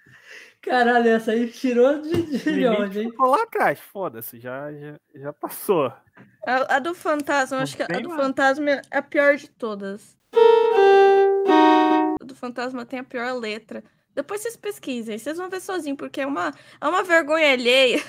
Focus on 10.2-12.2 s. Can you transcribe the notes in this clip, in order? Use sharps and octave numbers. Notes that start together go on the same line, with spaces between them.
A4 A#4
G4
D#4 F#4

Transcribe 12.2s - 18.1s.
A do fantasma tem a pior letra. Depois vocês pesquisem, vocês vão ver sozinho, porque é uma, é uma vergonha alheia.